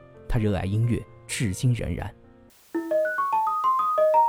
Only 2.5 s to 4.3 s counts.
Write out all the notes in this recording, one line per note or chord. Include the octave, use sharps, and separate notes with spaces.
E4
D#5
F#6
C#6
A5
D#6
C6
D#6
D#5
A#5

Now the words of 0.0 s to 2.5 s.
他热爱音乐，至今仍然。